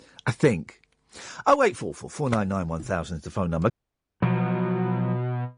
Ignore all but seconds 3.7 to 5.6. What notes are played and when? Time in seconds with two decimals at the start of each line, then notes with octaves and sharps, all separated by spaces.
4.22 B2 F3 F#3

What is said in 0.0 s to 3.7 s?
I think. Oh wait, four four four nine nine one thousand is the phone number.